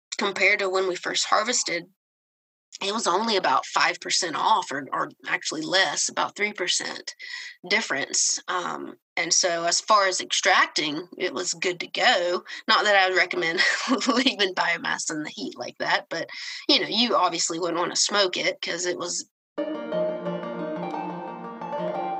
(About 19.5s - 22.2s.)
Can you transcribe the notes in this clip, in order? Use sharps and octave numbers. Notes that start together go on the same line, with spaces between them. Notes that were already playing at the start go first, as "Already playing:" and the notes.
D#4 D5
A#3
F3 D#5
A#3
F3 D5
A#3
D#4
F3
G5
D#4 A5
F3
A#3
A#3
F3 A5
D5
F3 D#5
F5
F3 G5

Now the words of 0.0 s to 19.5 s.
compared to when we first harvested, it was only about 5% off or, or actually less about 3% difference um, and so as far as extracting it was good to go not that i would recommend leaving biomass in the heat like that but you know you obviously wouldn't want to smoke it because it was